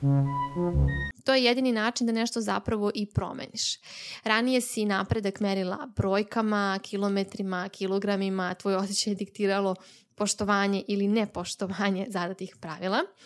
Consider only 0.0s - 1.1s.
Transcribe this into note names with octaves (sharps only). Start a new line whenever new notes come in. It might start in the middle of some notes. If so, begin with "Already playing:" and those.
C#3
B5
F3
C#2
A#6